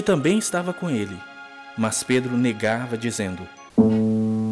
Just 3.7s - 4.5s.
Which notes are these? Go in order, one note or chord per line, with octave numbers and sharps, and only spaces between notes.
A2 A3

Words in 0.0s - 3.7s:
também estava com ele. Mas Pedro negava, dizendo: